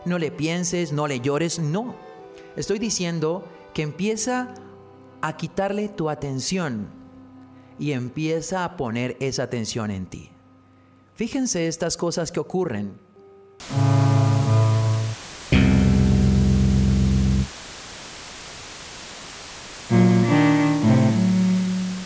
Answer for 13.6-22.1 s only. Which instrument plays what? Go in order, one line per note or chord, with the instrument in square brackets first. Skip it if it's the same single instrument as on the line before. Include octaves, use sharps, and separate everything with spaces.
[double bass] A2 C#3
A2
[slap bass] C2 F2 B2
[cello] A#2 F#3
D#3 D4
A2 C3
F#3